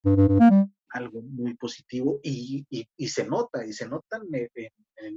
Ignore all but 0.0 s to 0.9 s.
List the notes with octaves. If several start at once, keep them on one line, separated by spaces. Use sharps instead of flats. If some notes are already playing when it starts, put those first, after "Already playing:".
G2
G2
G2
A#3
G3